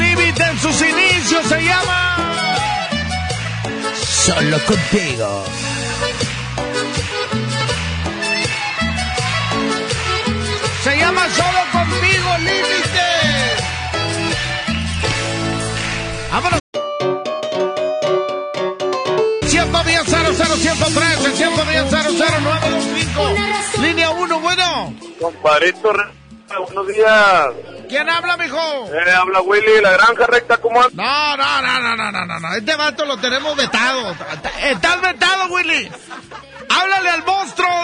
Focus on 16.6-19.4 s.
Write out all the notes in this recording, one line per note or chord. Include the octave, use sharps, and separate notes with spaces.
D#2 D5
C#3 F#3
D#2 D#5
D#5
C#3 F#3
D5
F#2 D#5
D#3 F#3 D5
F#2
D#3 F#3
F#2 D5
C5
D#3 F#3 B4
A4